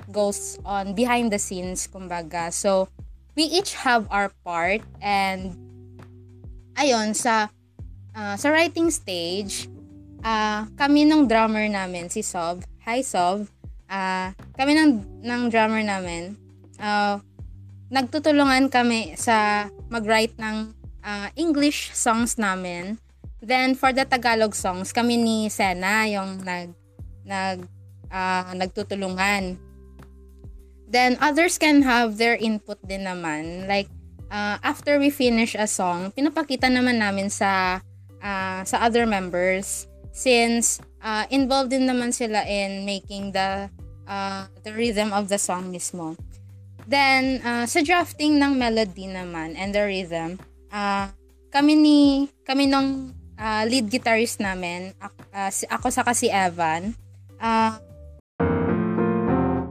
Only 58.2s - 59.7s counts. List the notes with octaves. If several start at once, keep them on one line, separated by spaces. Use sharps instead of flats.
G1 F2 E3 A#3
A2 F3 A3
A2 F3 A#3 F4
E1 E2 C3 F3 C4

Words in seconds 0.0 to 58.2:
goes on behind the scenes, kumbaga. So, we each have our part and ayun, sa ah, sa writing stage, ah kami ng drummer namin, si Sob. Hi, Sob. Ah, kami ng, ng drummer namin, ah, nagtutulungan kami sa mag-write ng ah, English songs namin. Then, for the Tagalog songs, kami ni Sena yung nag, nag ah, nagtutulungan. Then others can have their input din naman. Like ah, after we finish a song, pinapakita naman namin sa ah, sa other members since ah, involved din naman sila in making the ah, the rhythm of the song mismo. Then ah, sa drafting ng melody naman and the rhythm, ah, kami ni kami nung ah, lead guitarist namin, si- ako sa si Evan, ah